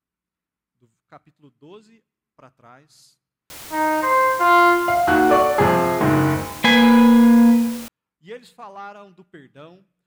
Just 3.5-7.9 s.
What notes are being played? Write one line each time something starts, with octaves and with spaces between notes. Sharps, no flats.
D#4
C5
F4
F5
D#2 F#4 F#6
A4 D5 C#6
C3 F3 G#4
F#1 D2 G#2
A#3 B4 G#5